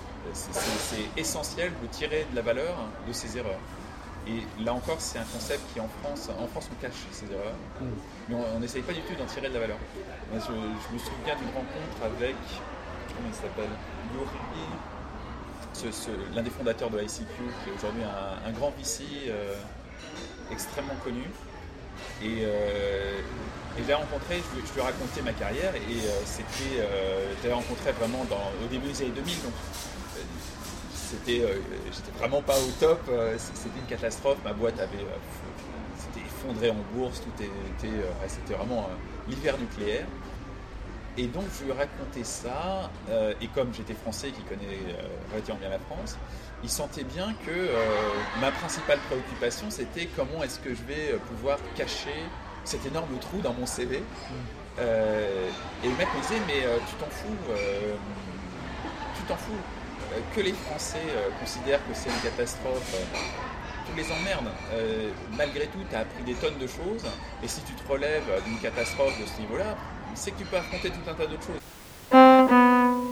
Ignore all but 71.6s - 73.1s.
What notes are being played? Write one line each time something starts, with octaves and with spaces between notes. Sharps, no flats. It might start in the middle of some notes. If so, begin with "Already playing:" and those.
C4
B3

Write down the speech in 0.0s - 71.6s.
C'est essentiel de tirer de la valeur de ces erreurs. Et là encore, c'est un concept qui en France, en France on cache ces erreurs, mm. mais on n'essaye pas du tout d'en tirer de la valeur. Je, me souviens d'une rencontre avec, comment il s'appelle, l'un des fondateurs de ICQ, qui est aujourd'hui un, grand VC euh, extrêmement connu. Et, euh, je l'ai rencontré, je, lui ai raconté ma carrière et euh, c'était, je l'avais rencontré vraiment au début des années 2000, donc c'était, j'étais vraiment pas au top, c'était une catastrophe, ma boîte avait, s'était effondrée en bourse, tout était, c'était vraiment l'hiver nucléaire. Et donc je lui ai raconté ça, euh, et comme j'étais français qui connaît euh, relativement bien la France, il sentait bien que euh, ma principale préoccupation c'était comment est-ce que je vais pouvoir cacher cet énorme trou dans mon CV. Mm. et le mec me disait mais tu t'en fous, tu t'en fous. que les Français considèrent que c'est une catastrophe, tu les emmerdes. malgré tout, tu as appris des tonnes de choses, et si tu te relèves d'une catastrophe de ce niveau-là, c'est que tu peux affronter tout un tas d'autres choses.